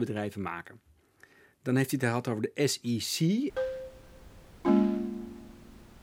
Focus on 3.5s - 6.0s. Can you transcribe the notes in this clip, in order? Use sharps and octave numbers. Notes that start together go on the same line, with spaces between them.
C5
G#3 A#3 C#4 F4